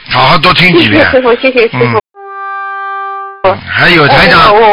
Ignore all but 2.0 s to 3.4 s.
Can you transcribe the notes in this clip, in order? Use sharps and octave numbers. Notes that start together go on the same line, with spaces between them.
G4